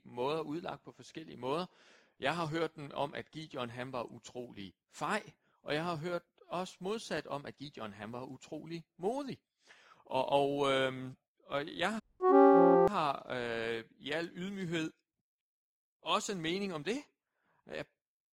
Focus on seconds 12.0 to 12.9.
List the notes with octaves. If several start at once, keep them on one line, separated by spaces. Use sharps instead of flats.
F#4
C#4 G4
F3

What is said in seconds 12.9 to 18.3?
har øh, i al ydmyghed også en mening om det. Jeg